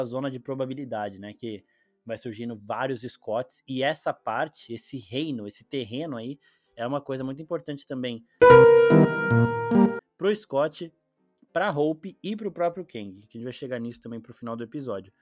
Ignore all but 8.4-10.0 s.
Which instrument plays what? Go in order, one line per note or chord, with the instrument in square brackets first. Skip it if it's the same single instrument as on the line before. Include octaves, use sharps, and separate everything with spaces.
[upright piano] B4
[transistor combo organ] C3 [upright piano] A#4
[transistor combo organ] D#3 G3 B3 E4
A#2
G3 A#3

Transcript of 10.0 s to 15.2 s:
pro Scott, pra Hope e pro próprio Kang. Que a gente vai chegar nisso também pro final do episódio.